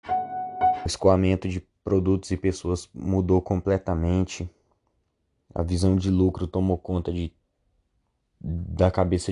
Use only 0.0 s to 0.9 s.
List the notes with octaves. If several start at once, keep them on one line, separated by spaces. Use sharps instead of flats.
F#5
F#5